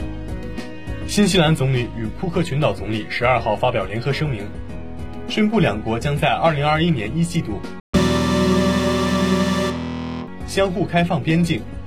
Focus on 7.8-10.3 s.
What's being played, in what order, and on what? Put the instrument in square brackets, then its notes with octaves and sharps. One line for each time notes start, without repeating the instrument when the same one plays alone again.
[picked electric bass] E2 B2 [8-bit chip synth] F#3 G3 D5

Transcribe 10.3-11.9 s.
相互开放边境，